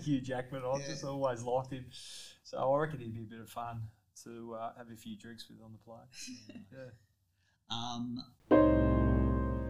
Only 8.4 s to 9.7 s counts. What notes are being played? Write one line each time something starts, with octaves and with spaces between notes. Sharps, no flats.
C2 A2 D#4 C5 C#5